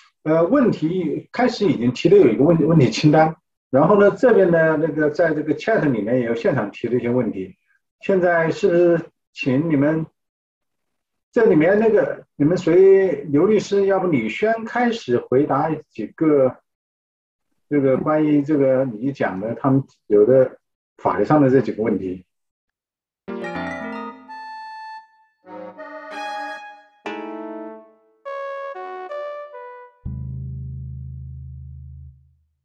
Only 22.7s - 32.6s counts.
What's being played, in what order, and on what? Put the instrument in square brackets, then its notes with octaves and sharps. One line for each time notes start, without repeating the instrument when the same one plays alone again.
[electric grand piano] G3 A#3 F4
[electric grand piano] F3 A#6 D7 [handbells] D5 G#5 F6
[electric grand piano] F2 D4 [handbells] C4 E5
[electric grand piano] A#6 B6
[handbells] A3 C4 A#4
A#5 D#6
[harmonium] A5
[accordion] G#2 F#3
D4 D#5
[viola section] G#5
[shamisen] G#3 [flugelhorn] A3 [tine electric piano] D#4 E4
[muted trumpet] C#5
F#4
D5
B4
[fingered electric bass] D#2 C3 F#3 G#3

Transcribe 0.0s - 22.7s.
呃，问题开始已经提了有一个问题问题清单，然后呢，这边呢，那个在这个 chat 里面也有现场提的一些问题，现在是不是请你们？这里面那个，你们谁刘律师？要不你先开始回答几个这个关于这个你讲的他们有的法律上的这几个问题。